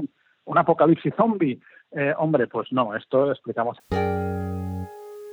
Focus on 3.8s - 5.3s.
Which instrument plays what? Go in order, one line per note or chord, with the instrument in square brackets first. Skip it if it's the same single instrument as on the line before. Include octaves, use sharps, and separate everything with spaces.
[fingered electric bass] F#2 [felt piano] G#4 [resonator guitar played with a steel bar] A#4 D5 G5